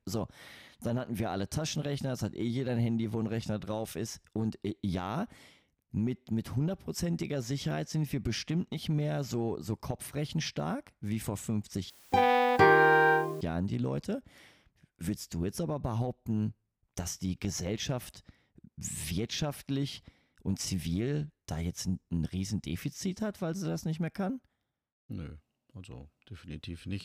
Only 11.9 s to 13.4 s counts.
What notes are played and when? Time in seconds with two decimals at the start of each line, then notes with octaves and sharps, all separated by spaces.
12.14 B3 G5
12.59 D#3 F4 G4 A#4 G5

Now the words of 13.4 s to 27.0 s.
Jahren die Leute. Willst du jetzt aber behaupten, dass die Gesellschaft wirtschaftlich und zivil da jetzt ein, ein Riesendefizit hat, weil sie das nicht mehr kann? Nö, also definitiv nicht.